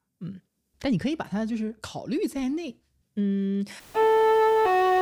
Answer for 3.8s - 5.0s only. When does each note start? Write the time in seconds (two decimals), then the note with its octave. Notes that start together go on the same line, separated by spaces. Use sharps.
3.96 A4
4.65 F#4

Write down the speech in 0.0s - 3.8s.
嗯，但你可以把它就是考虑在内。嗯，